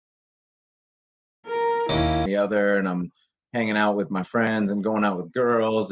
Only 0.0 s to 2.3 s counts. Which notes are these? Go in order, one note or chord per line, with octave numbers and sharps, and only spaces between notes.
A#4
D#2 A#3 C#4 E4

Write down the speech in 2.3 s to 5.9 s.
the other, and I'm hanging out with my friends and going out with girls